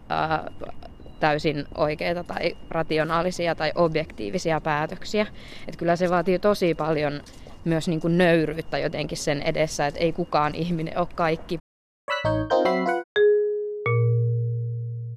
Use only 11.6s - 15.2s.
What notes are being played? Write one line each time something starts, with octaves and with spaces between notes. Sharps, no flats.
C#5 D5 B5 E6 F#6 B6
A1 D#4 C#5 G6
C4 D#4 F4 A#4 G6
F#3 C4 F#4 E5 B5 C7
F4 B4 F#5
G#4
A#2